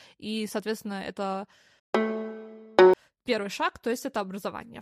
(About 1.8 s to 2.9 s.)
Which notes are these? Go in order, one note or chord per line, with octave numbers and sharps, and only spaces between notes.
A3
F#3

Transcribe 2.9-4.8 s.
Первый шаг, то есть это образование.